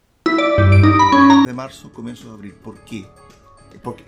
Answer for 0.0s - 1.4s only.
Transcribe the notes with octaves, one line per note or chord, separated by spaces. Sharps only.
E4
D5
G2
D7
D#4
B5
C#4
A#5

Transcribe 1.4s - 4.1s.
de marzo, comienzo de abril? ¿Por qué? Porque